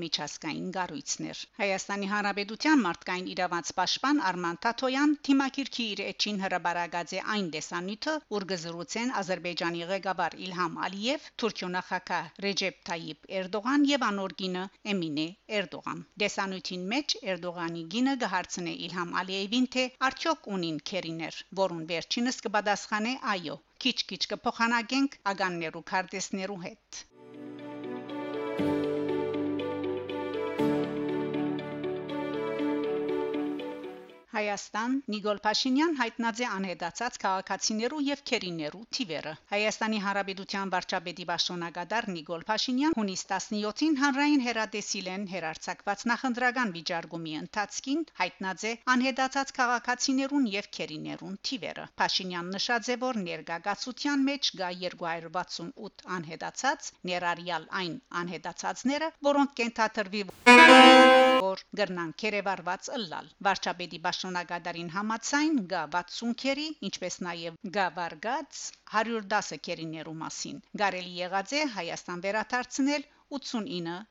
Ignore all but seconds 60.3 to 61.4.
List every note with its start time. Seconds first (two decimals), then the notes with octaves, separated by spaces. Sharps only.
60.47 B3
60.57 E4
60.68 C4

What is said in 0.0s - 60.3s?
միջազգային գառույցներ։ Հայաստանի Հանրապետության մարդկային իրավանց պաշտպան Արման Թաթոյան թիմակիրքի իր էջին հրաբարագած է այն դեսանյութը, որ գզրուցեն Ադրբեջանի ղեկավար Իլհամ Ալիև, Թուրքիո նախագահ Ռեջեփ Թայիպ Էրդողան եւ անոր գինը Էմինե Էրդողան։ Դեսանյութին մեջ Էրդողանի գինը գահարցնե Իլհամ Ալիևին թե արդյոք ունին քերիներ, որուն վերջինս կբադասխան է այո քիչ-քիչ կփոխանակենք ագաններու քարտեզներու հետ Հայաստան Նիկոլ Փաշինյան հայտնած է անհետացած քաղաքացիներու եւ քերիներու թիվերը։ Հայաստանի Հանրապետության վարչապետի Վաշոնագադար Նիկոլ Փաշինյան հունիս 17-ին հանրային հերադեսիլ են հերարցակված նախնդրական վիճարկումի ընթացքին հայտնած է անհետացած քաղաքացիներուն եւ քերիներուն թիվերը։ Փաշինյան նշած է, որ ներգաղացության մեջ գա 268 անհետացած, ներառյալ այն անհետացածները, որոնք կենթաթրվի